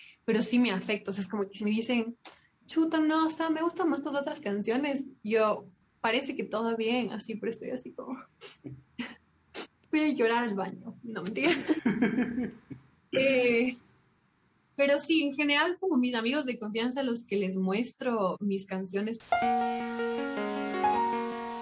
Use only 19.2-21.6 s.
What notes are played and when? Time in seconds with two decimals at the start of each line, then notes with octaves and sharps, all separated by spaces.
19.32 F5
19.42 A#3 F#5
19.61 A#4
19.80 A#3
19.99 A#4
20.18 C#4
20.37 G#3
20.56 C#4
20.74 F#4
20.84 G#5
20.94 A#3 A#5
21.13 A#3
21.32 A#3